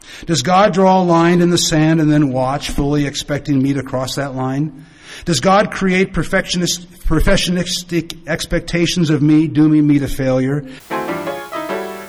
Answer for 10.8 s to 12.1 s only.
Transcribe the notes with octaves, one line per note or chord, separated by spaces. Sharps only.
E3 A3 C4 F#4 G#5 C6
E2 G2 F3 G3 D4
F4 G#4 C#5
D#4 E4 D#5 E5
G3 E4 F#4 A4 C#5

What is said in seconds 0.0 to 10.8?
Does God draw a line in the sand and then watch, fully expecting me to cross that line? Does God create perfectionist, perfectionistic expectations of me, dooming me to failure?